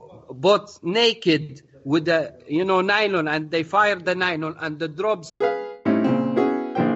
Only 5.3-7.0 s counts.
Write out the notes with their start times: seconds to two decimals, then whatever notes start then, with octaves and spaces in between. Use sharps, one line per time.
5.40 G#4 B4 F5
5.85 A2 G3 C4 C#4 D#4 E4
6.04 A#2 C#3 C4
6.36 B3 C#4 E4 F#4 G#4
6.75 A#1 D3 E3 A#3 C5 G5